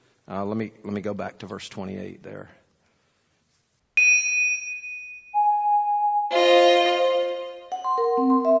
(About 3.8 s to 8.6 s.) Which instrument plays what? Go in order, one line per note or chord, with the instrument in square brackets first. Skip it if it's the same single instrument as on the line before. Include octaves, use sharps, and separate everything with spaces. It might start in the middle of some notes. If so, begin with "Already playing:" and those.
[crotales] D#7
[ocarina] G#5
[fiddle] F4 D#5 [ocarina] C5
[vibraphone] F#5
C6
A#4
C4
C6
E5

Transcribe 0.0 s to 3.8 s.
uh, let me, let me go back to verse 28 there.